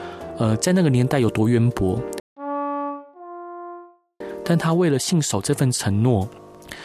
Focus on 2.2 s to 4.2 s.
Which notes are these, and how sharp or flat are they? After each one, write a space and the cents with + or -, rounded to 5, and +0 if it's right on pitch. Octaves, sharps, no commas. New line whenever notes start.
D4 -45
F4 +0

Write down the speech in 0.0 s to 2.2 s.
呃，在那个年代有多渊博。